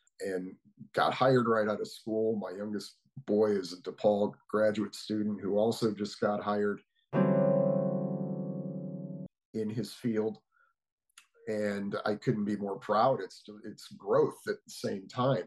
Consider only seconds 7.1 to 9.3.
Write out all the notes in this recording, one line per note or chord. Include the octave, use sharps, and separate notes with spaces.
D3 E3 F#3 G3 C4 C#4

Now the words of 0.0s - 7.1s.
and got hired right out of school. My youngest boy is a DePaul graduate student who also just got hired